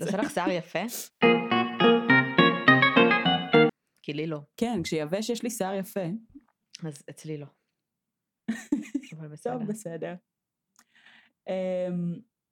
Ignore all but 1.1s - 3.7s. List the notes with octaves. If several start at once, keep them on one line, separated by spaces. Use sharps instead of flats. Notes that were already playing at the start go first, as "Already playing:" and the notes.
F3 A#3 G#4
A#2 F#4
F3 A#3 G#4
C3 A#4
F3 A#3 C#4 C#5
C3 D#5
C#5
F3 A#3 C#4 C5
G#4
F2 F#5
D#3 A#3 F5